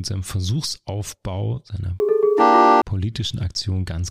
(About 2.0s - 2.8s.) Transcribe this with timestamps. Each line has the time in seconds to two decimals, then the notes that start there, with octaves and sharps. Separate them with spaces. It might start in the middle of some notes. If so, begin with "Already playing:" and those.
Already playing: G4 G#4
2.09 A4
2.23 G#4
2.38 A#3 D4 E4 G4
2.54 F4